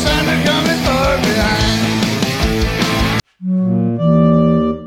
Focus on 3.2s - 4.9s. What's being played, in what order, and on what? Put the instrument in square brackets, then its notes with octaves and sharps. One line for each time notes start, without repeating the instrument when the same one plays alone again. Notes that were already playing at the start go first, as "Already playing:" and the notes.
[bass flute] F#3
[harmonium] A#2
[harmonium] D#2 D5 [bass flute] E3